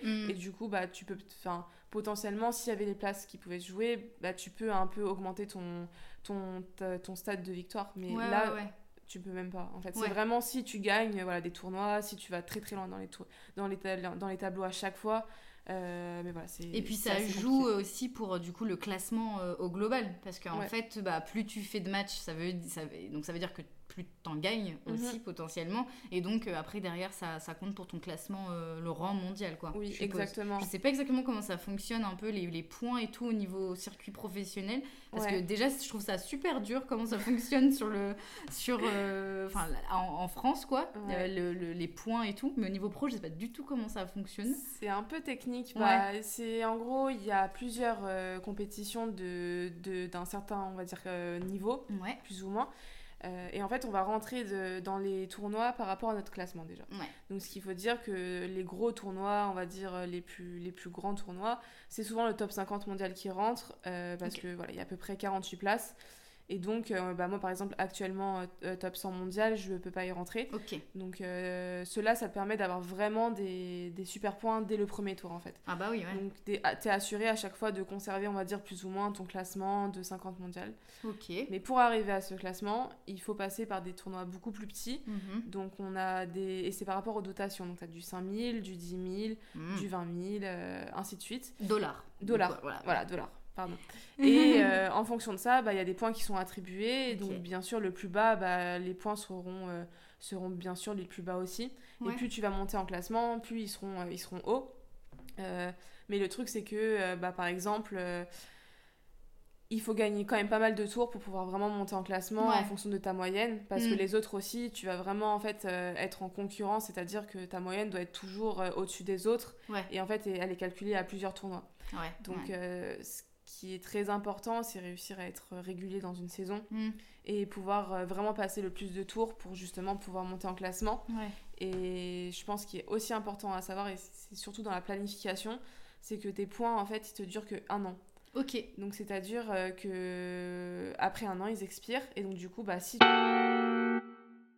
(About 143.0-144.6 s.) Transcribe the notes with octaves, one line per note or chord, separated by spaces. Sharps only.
A#3 F#4 G4 A4 F#5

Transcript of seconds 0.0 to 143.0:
Mm. Et du coup, bah, tu peux, enfin, potentiellement, s'il y avait les places qui pouvaient se jouer, bah, tu peux un peu augmenter ton, ton, ta- ton stade de victoire. Mais Ouais, là, ouais, tu peux même pas. En fait, Ouais. c'est vraiment si tu gagnes voilà, des tournois, si tu vas très très loin dans les, dans les, dans les tableaux à chaque fois. Euh, mais voilà, c'est. Et puis ça joue compliqué. aussi pour euh, du coup le classement euh, au global parce qu'en Ouais. fait bah, plus tu fais de matchs ça veut, ça veut- donc ça veut dire que plus t'en gagnes Mhm. aussi potentiellement et donc euh, après derrière ça, ça compte pour ton classement euh, le rang mondial quoi. Oui, je exactement. Je sais pas exactement comment ça fonctionne un peu les, les points et tout au niveau circuit professionnel parce Ouais. que déjà je trouve ça super dur comment ça fonctionne sur le sur euh, en, en France quoi Ouais. le- le- les points et tout mais au niveau pro je sais pas du tout comment ça fonctionne. C'est un peu technique. Ouais. Bah, c'est en gros, il y a plusieurs compétitions de, de- d'un certain, on va dire, niveau, plus ou moins. Euh, et en fait, on va rentrer de- dans les tournois par rapport à notre classement déjà. Ouais. Donc, ce qu'il faut dire que les gros tournois, on va dire euh, les plus, les plus grands tournois, c'est souvent le top 50 mondial qui rentre euh, parce Ok. que voilà, il y a à peu près 48 places. Et donc, euh, bah, moi, par exemple, actuellement, euh, top 100 mondial, je ne peux pas y rentrer. Ok. Donc, euh, cela, ça te permet d'avoir vraiment des, des super points dès le premier tour, en fait. Ah bah oui ouais. Donc, tu es assuré à chaque fois de conserver, on va dire, plus ou moins ton classement de 50 mondial. Ok. Mais pour arriver à ce classement, il faut passer par des tournois beaucoup plus petits. Mhm. Donc, on a des. Et c'est par rapport aux dotations. Donc, tu as du 5000, du 10 000, Mm. du 20 000, euh, ainsi de suite. Dollars. Dollars. Voilà, dollars. Pardon. Et euh, en fonction de ça, bah, il y a des points qui sont attribués. Donc, bien sûr, le plus bas, bah, les points seront, euh, seront bien sûr les plus bas aussi. Ouais. Et plus tu vas monter en classement, plus ils seront, euh, ils seront hauts. Mais le truc, c'est que, bah, par exemple, il faut gagner quand même pas mal de tours pour pouvoir vraiment monter en classement Ouais. en fonction de ta moyenne. Parce que Mm. les autres aussi, tu vas vraiment en fait être en concurrence, c'est-à-dire que ta moyenne doit être toujours au-dessus des autres. Ouais. Et en fait, elle est calculée à plusieurs tournois. Donc, ce qui est très important, c'est réussir à être régulier dans une saison Mm. et pouvoir euh, vraiment passer le plus de tours pour justement pouvoir monter en classement. Ouais. Et je pense qu'il est aussi important à savoir, et c'est surtout dans la planification, c'est que tes points, en fait, ils te durent que un an. Ok. Donc c'est-à-dire euh, que après un an ils expirent et donc du coup bah si